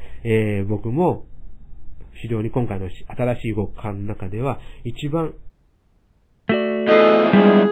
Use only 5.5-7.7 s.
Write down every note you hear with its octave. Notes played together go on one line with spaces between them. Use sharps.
A3 F#4 D5
E2 F3 A4 D#5
G3 G#3 D4 G#4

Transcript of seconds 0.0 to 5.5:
えー、僕も、非常に今回の新しい互換の中では、一番